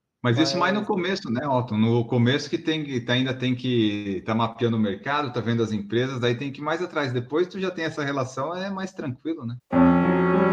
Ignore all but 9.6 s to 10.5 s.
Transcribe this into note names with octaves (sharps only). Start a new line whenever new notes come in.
F2 C#4
F#3
G3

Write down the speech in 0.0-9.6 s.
Mas, mas isso mais no começo, né, Otto? No começo que tem que ainda tem que tá mapeando o mercado, tá vendo as empresas, daí tem que ir mais atrás. Depois tu já tem essa relação, é mais tranquilo, né?